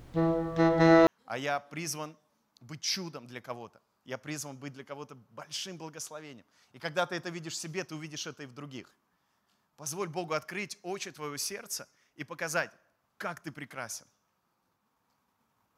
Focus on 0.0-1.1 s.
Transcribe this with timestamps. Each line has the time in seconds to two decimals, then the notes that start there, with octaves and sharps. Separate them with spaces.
0.16 E3
0.58 E3
0.79 E3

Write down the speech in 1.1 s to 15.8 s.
а я призван быть чудом для кого-то. Я призван быть для кого-то большим благословением. И когда ты это видишь в себе, ты увидишь это и в других. Позволь Богу открыть очи твоего сердца и показать, как ты прекрасен.